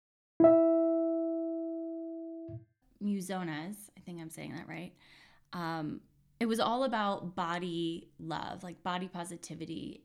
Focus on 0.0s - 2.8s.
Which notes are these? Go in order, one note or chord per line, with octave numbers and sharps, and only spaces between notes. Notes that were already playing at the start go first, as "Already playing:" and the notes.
E4 E5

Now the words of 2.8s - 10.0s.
muzonas i think i'm saying that right um, it was all about body love, like body positivity.